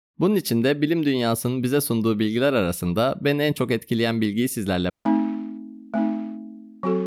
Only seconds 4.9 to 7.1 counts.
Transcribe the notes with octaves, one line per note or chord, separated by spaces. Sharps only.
A3 C4 D#4
A3 C4 D#4
F#3 C4 F#4 A4